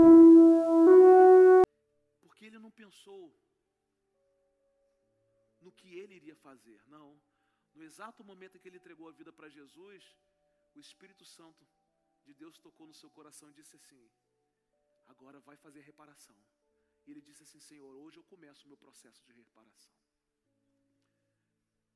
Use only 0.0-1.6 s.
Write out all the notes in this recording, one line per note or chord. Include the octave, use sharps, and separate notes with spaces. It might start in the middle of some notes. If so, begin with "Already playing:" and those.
Already playing: E4
F#4